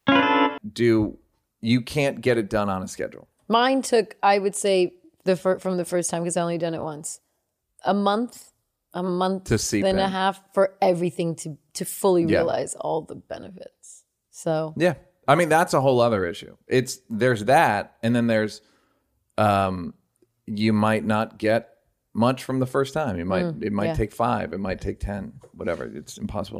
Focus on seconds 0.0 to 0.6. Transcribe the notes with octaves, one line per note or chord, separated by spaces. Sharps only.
C#4 D4 F4 A4 B4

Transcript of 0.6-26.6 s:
do you can't get it done on a schedule. Mine took, I would say, the fir- from the first time because I only done it once, a month, a month To seep and a half for everything to to fully Yeah. realize all the benefits. So Yeah. I mean, that's a whole other issue. It's there's that, and then there's um you might not get much from the first time. It might it might Mm, yeah. take five, it might take ten, whatever. It's impossible